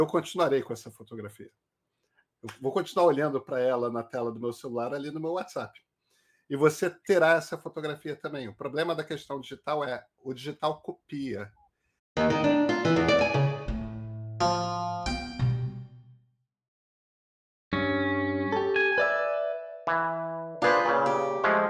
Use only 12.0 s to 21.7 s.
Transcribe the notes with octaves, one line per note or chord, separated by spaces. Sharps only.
D#2
D#3
D4
F4
E3
E2
D5
G#5
C#3
A2
F3
B3 F4 G5
B2 G3
G2 C#4
G4 A4
G#5
B4 D5 E5
E3
D4 F4 G#4 B4 C5
A#2 C#3
G4
F3 G#3 A3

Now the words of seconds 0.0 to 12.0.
eu continuarei com essa fotografia. Eu vou continuar olhando para ela na tela do meu celular ali no meu WhatsApp. e você terá essa fotografia também. O problema da questão digital é o digital copia.